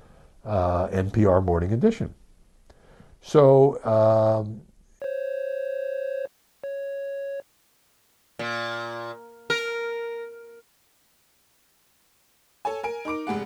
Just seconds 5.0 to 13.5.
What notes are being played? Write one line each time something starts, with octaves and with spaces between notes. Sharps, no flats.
C5 C#5
C#5
A#2
A#4
A4 C#5 G#5
A#4 G#5 D7
D#4 A#4 D6 D7
F1 G#2 G#4 F#5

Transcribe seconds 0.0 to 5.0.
Uh, NPR Morning Edition. So um,